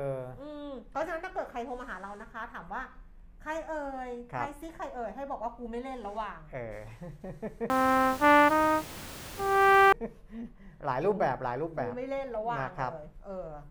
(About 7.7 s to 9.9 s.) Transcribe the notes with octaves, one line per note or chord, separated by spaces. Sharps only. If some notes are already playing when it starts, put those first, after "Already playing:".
Already playing: C4
D4
D#4
G4